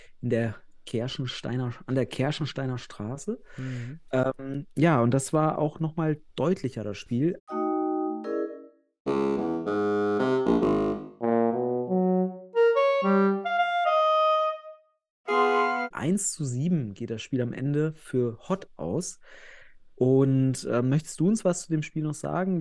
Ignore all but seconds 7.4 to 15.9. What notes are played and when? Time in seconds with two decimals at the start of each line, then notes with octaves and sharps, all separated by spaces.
7.48 A3 D#4 F#4 D#5 G5 D#6
8.24 C#4 E4 G#4 A#4 D5 D#5
9.06 C#2
9.37 E2
9.66 G#2
10.19 C3
10.45 A#1
10.61 G#1
11.21 A#2
11.52 B2
11.88 F#3
12.55 A#4
12.76 C#5
13.03 G3
13.45 F5
13.58 F5
13.85 D#5
15.28 B3 G#4 F5 C6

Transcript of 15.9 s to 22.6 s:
1 zu 7 geht das Spiel am Ende für Hot aus. Und ähm, möchtest du uns was zu dem Spiel noch sagen?